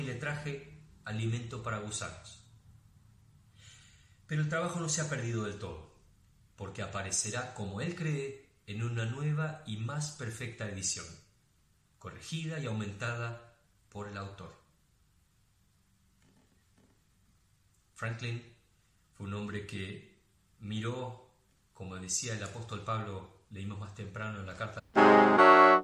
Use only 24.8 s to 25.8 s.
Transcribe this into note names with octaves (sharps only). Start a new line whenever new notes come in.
G#2 C3 F#3 G#3
F#3 D4 F#4 A#4 C#5 E5